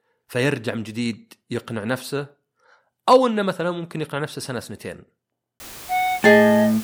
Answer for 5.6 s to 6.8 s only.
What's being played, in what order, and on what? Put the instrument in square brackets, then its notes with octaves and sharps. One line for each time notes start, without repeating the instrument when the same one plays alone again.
[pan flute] F#5
[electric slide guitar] A2 [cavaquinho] G#4 A5 [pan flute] D#5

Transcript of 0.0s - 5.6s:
فيرجع من جديد يقنع نفسه أو إنه مثلا ممكن يقنع نفسه سنة سنتين.